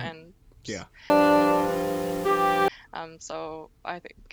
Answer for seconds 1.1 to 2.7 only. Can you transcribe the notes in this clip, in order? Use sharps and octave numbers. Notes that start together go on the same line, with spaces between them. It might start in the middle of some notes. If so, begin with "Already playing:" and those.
Already playing: G2 F3 D4
G2 F3 G4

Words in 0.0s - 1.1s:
And Yeah.